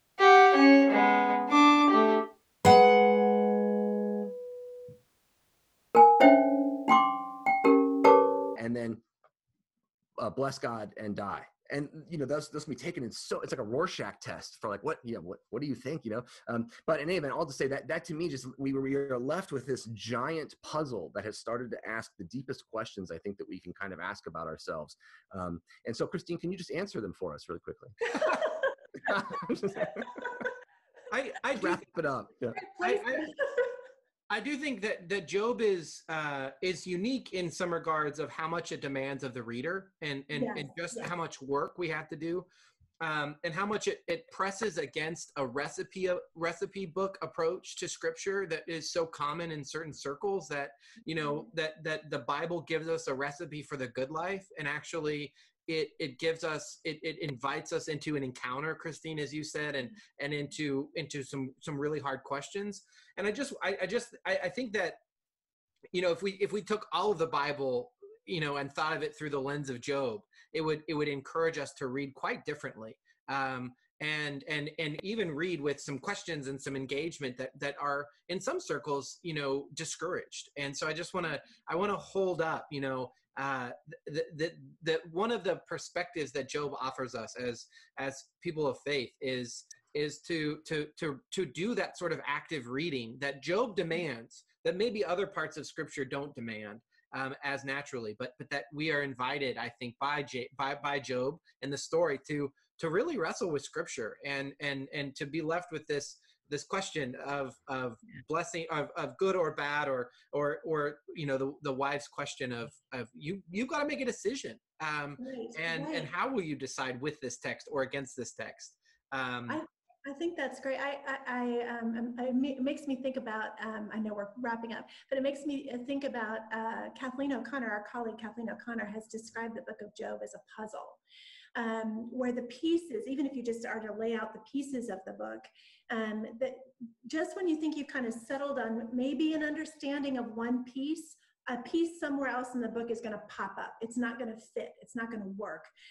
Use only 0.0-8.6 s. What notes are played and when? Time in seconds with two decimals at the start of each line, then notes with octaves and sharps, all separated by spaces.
0.20 G4 F#5
0.53 C#4 C#5
0.90 G#3 B3
1.49 D4 D6
1.89 A3 G4
2.65 G#3 B4 F#5
5.95 A#4 G#5
6.20 C#4 D4 C5 C#5 E5 G5
6.88 D#4 G5 C6 D6
7.46 G5
7.64 C#4 D#4 G4 A#4
8.04 G4 A#4 B4 C#5 A5 D6